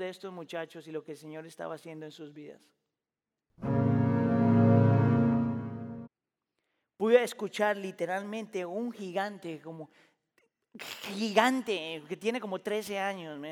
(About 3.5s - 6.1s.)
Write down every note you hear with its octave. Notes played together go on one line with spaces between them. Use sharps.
F2 A2 C#3 A#3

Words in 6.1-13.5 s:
Pude escuchar literalmente un gigante, como gigante, que tiene como 13 años,